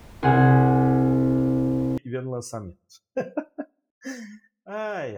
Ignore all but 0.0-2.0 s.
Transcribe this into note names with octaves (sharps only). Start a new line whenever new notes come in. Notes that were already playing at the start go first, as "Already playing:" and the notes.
C2 G#4 F#5